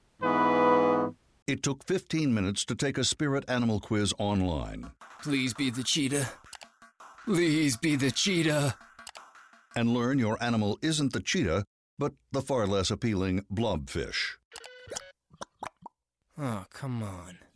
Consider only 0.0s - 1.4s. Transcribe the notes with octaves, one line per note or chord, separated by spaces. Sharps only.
G#2 E3 B3 B4